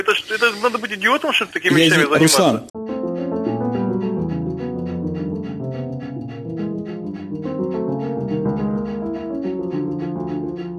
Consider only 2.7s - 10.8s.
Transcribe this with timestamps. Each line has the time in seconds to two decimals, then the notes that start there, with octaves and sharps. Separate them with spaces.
2.75 A3
2.89 C4
3.03 F3
3.18 C#4
3.31 A3
3.46 A#2
3.60 B3
3.75 G3
3.88 F#3
4.02 A3
4.17 E2
4.31 C#3
4.46 F#3
4.60 B3
4.74 F2
4.89 F2
5.02 D#3
5.17 G2
5.32 A3
5.46 C#3
5.60 C3
5.74 B3
5.88 C#3
6.02 C#3
6.16 A#2
6.31 A#3
6.45 E3
6.59 G#3
6.73 G#3
6.88 F3
7.03 G2
7.16 G2
7.30 D#3
7.45 C4
7.59 F#3
7.74 A3
7.88 C#3
8.02 A#3
8.17 C2
8.31 D#3
8.45 C#2
8.59 G#3
8.74 A#3
8.87 A#3
9.02 E4
9.16 E4
9.30 C#4
9.44 F#3
9.59 F3
9.73 D3
9.87 F3
10.02 F3
10.15 D2
10.30 D3
10.44 F3
10.58 F3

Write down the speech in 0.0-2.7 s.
Это, это надо быть идиотом, чтобы такими Я вещами извини- заниматься.